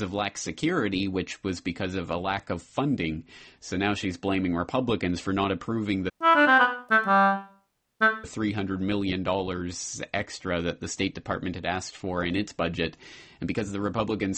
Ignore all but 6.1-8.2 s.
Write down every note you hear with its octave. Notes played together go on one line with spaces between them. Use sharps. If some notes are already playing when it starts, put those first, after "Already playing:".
E4
D4
C4
B3
A3
G3
A3